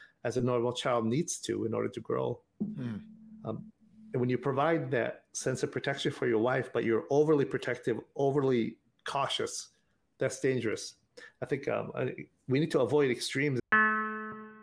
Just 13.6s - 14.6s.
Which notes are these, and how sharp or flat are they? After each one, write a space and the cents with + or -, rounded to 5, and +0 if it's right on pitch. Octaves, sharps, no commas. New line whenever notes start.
A3 -35